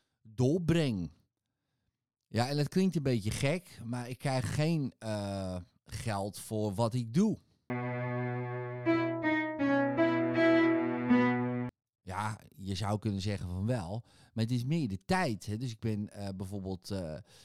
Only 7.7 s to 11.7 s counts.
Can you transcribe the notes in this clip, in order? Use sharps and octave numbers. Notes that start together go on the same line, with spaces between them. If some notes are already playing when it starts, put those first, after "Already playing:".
Already playing: B2
E4
D#4
B2 C#4
E4
E4
B3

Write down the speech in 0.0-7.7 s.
doorbreng. Ja, en dat klinkt een beetje gek, maar ik krijg geen eh, geld voor wat ik doe.